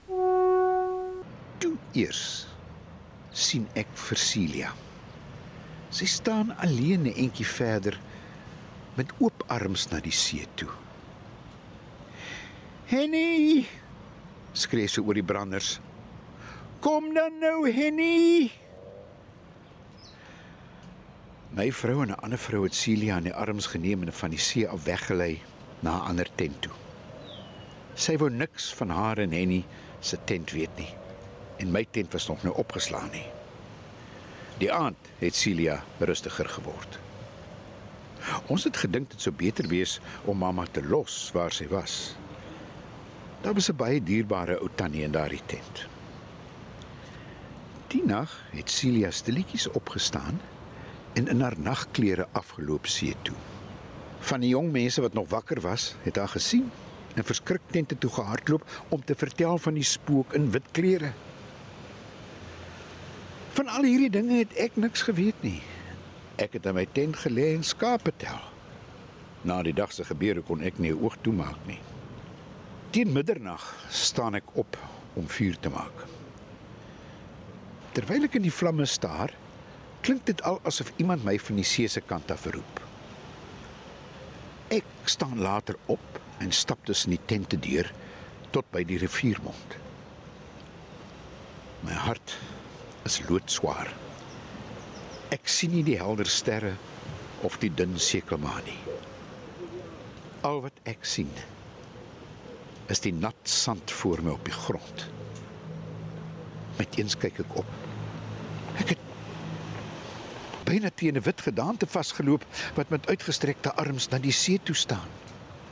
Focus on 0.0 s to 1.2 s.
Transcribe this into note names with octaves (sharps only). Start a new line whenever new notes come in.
F#4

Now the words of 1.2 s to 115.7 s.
Toe eers sien ek vir Celia. Sy staan alleen 'n entjie verder met oop arms na die see toe. Henny, skree sy oor die branders. Kom dan nou, Henny. My vrou en 'n ander vrou het Celia in die arms geneem en van die see af weggelei na 'n ander tent toe. Sy wou niks van haar en Henny se tent weet nie. En my tent was nog nou opgeslaan nie. Die aand het Celia rustiger geword. Ons het gedink dit sou beter wees om mamma te los waar sy was. Daar was 'n baie dierbare ou tannie in daardie tent. Die nag het Celia stilletjies opgestaan en in haar nagklere afgeloop see toe. Van die jong mense wat nog wakker was, het haar gesien en verskrik tente toe gehardloop om te vertel van die spook in wit klere. Van al hierdie dinge het ek niks geweet nie. Ek het in my tent gelê en skape tel. Na die dag se gebeure kon ek nie 'n oog toemaak nie. Teen middernag staan ek op om vuur te maak. Terwyl ek in die vlamme staar, klink dit al asof iemand my van die see se kant af roep. Ek staan later op en stap tussen die tente deur tot by die riviermond. My hart is loodswaar. Ek sien nie die helder sterre of die dun sekelmaan nie. Al wat ek sien is die nat sand voor my op die grond. Met eens kyk ek op. Ek het byna teen 'n wit gedaante vasgeloop wat met uitgestrekte arms na die see toe staan.